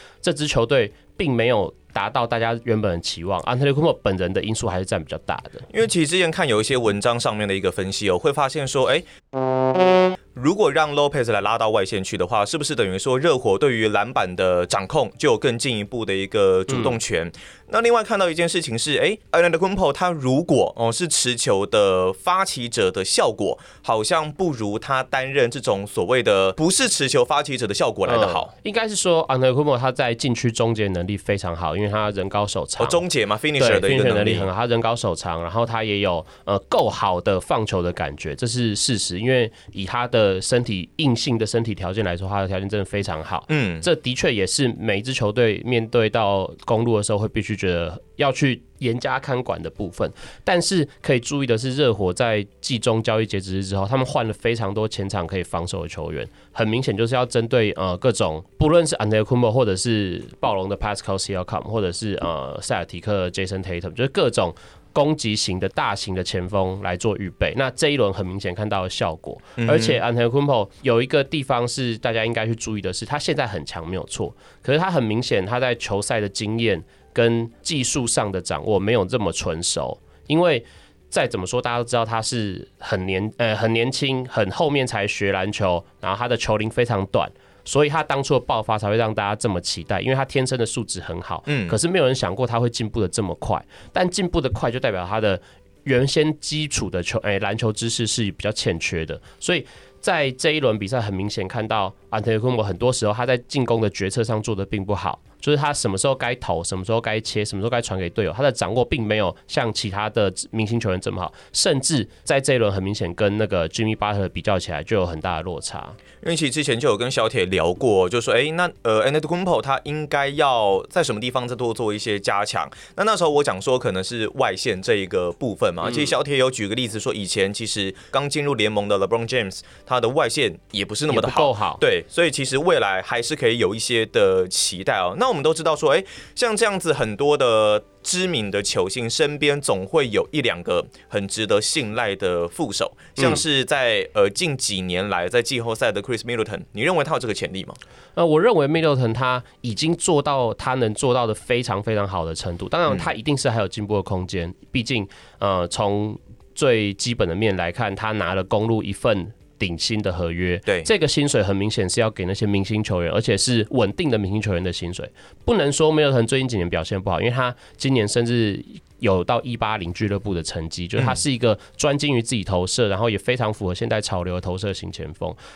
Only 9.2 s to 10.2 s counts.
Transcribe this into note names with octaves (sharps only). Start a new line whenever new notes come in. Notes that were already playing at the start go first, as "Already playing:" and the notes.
C3
F#3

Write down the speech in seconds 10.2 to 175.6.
如果让 Lopez 来拉到外线去的话，是不是等于说热火对于篮板的掌控就有更进一步的一个主动权？嗯、那另外看到一件事情是，哎，Antetokounmpo 他如果哦是持球的发起者的效果，好像不如他担任这种所谓的不是持球发起者的效果来得好。嗯、应该是说 Antetokounmpo 他在禁区终结能力非常好，因为他人高手长。哦，终结嘛，finisher 的能力很好，他人高手长，然后他也有呃够好的放球的感觉，这是事实。因为以他的的身体硬性的身体条件来说，他的条件真的非常好。嗯，这的确也是每一支球队面对到公路的时候，会必须觉得要去严加看管的部分。但是可以注意的是，热火在季中交易截止日之后，他们换了非常多前场可以防守的球员，很明显就是要针对呃各种，不论是 Antetokounmpo 或者是暴龙的 Pascal Siakam，或者是呃塞尔提克 Jason Tatum，就是各种。攻击型的大型的前锋来做预备，那这一轮很明显看到了效果，而且 Antetokounmpo 有一个地方是大家应该去注意的是，他现在很强没有错，可是他很明显他在球赛的经验跟技术上的掌握没有这么纯熟，因为 再怎么说大家都知道他是很年呃很年轻，很后面才学篮球，然后他的球龄非常短。所以他当初的爆发才会让大家这么期待，因为他天生的素质很好，嗯，可是没有人想过他会进步的这么快，但进步的快就代表他的原先基础的球，哎，篮球知识是比较欠缺的，所以在这一轮比赛很明显看到安特库姆很多时候他在进攻的决策上做的并不好。就是他什么时候该投，什么时候该切，什么时候该传给队友，他的掌握并没有像其他的明星球员这么好，甚至在这一轮很明显跟那个 Jimmy Butler 比较起来就有很大的落差。因为其实之前就有跟小铁聊过，就说哎、欸，那呃 Antetokounmpo 他应该要在什么地方再多做一些加强。那那时候我讲说可能是外线这一个部分嘛，其实小铁有举个例子说，以前其实刚进入联盟的 LeBron James 他的外线也不是那么的好，好，对，所以其实未来还是可以有一些的期待哦。那我们都知道说，哎，像这样子很多的知名的球星身边总会有一两个很值得信赖的副手，像是在呃近几年来在季后赛的 Chris Middleton，你认为他有这个潜力吗？呃，我认为 Middleton 他已经做到他能做到的非常非常好的程度，当然他一定是还有进步的空间，毕竟 呃从最基本的面来看，他拿了公路一份。顶薪的合约，对这个薪水很明显是要给那些明星球员，而且是稳定的明星球员的薪水。不能说梅尔滕最近几年表现不好，因为他今年甚至有到一八零俱乐部的成绩，就是他是一个专精于自己投射，然后也非常符合现代潮流的投射型前锋。